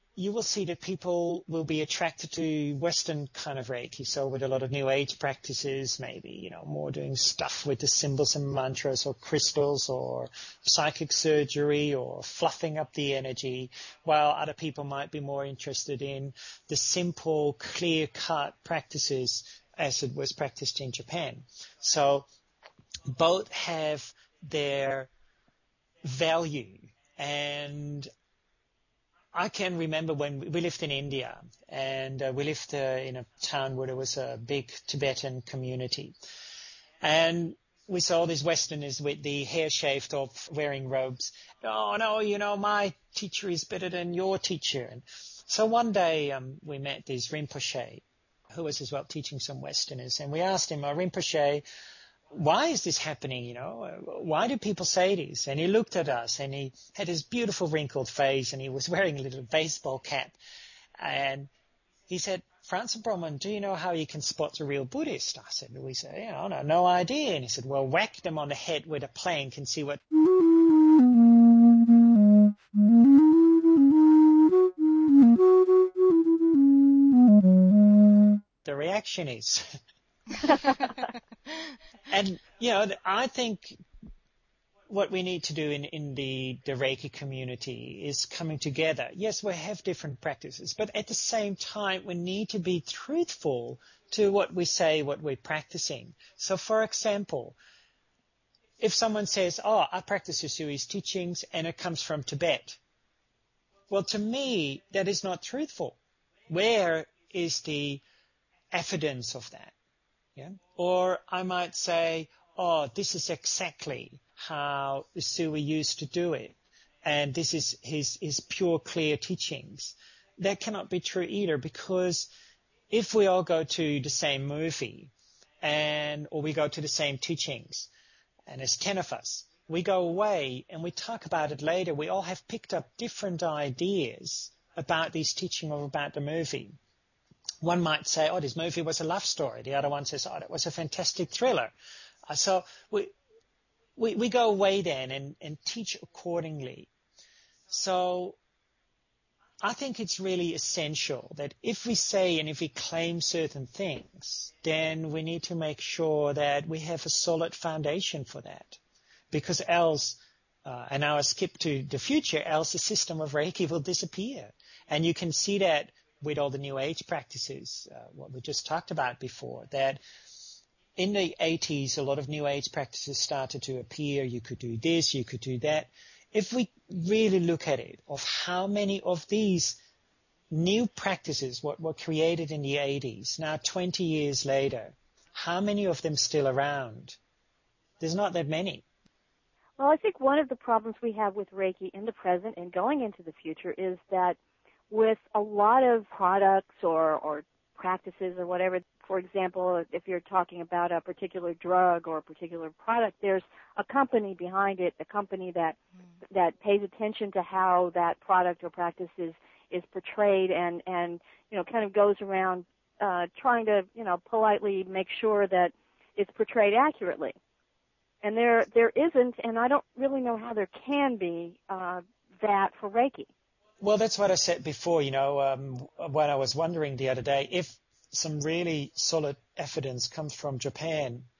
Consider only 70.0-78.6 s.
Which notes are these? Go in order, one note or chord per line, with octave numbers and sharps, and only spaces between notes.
D#4
F#4
E4
D#4
B3
A#3
A#3
G#3
G#3
A#3
C#4
D#4
E4
E4
C#4
D#4
F#4
D#4
C#4
A#3
F#4
F#4
F#4
E4
E4
E4
C#4
B3
G#3
F#3
G#3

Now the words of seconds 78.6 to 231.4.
the reaction is. and, you know, I think what we need to do in, in the, the Reiki community is coming together. Yes, we have different practices, but at the same time, we need to be truthful to what we say, what we're practicing. So for example, if someone says, oh, I practice Usui's teachings and it comes from Tibet. Well, to me, that is not truthful. Where is the evidence of that? Yeah? Or I might say, oh, this is exactly how Usui used to do it. And this is his, his pure, clear teachings. That cannot be true either because if we all go to the same movie and, or we go to the same teachings and there's 10 of us, we go away and we talk about it later. We all have picked up different ideas about these teaching or about the movie. One might say, oh, this movie was a love story. The other one says, oh, that was a fantastic thriller. Uh, so we, we, we go away then and, and teach accordingly. So I think it's really essential that if we say and if we claim certain things, then we need to make sure that we have a solid foundation for that. Because else, uh, and now I skip to the future, else the system of Reiki will disappear. And you can see that with all the New Age practices, uh, what we just talked about before, that in the 80s, a lot of New Age practices started to appear. You could do this, you could do that. If we really look at it, of how many of these new practices what were created in the 80s, now 20 years later, how many of them still around? There's not that many. Well, I think one of the problems we have with Reiki in the present and going into the future is that with a lot of products or, or practices or whatever for example, if you're talking about a particular drug or a particular product, there's a company behind it, a company that mm. that pays attention to how that product or practice is is portrayed and and you know kind of goes around uh, trying to you know politely make sure that it's portrayed accurately. And there there isn't, and I don't really know how there can be uh, that for Reiki. Well, that's what I said before. You know, um, when I was wondering the other day, if some really solid evidence comes from Japan,